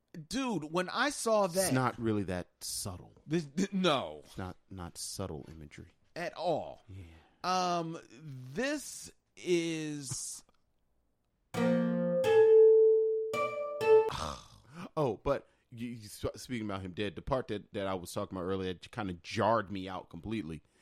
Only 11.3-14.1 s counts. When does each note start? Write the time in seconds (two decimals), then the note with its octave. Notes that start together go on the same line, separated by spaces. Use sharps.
11.54 F3 A#3
12.24 G#4 A4
13.33 D5
13.81 A4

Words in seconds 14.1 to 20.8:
Oh, but you, you, speaking about him dead, the part that, that I was talking about earlier kind of jarred me out completely.